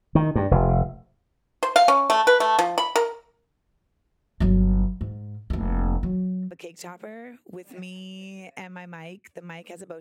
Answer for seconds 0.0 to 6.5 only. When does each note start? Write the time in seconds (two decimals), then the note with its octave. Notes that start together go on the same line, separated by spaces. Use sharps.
0.15 D#3
0.35 G2
0.51 F1
1.63 C5
1.76 F5
1.88 C#4
2.10 A3
2.27 B4
2.40 A3
2.59 F3
2.78 B5
2.96 A#4
4.40 G1 F#3
5.01 G#2
5.50 F1 A#3
6.03 F#3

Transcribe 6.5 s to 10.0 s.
a cake topper with me and my mic. The mic has a bow